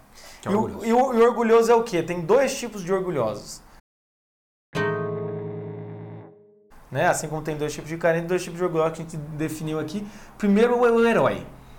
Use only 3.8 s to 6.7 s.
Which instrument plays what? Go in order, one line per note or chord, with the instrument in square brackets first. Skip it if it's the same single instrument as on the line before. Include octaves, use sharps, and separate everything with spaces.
[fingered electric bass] A2 D#3 E3 [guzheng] G#3 A3 D#4